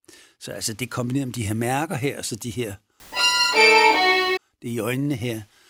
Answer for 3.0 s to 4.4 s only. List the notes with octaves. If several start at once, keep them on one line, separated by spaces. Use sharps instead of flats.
B5 F6
A3 D#4 A4 A#4 D7
F#4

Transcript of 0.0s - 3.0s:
så altså det kombineret med de her mærker her, så de her,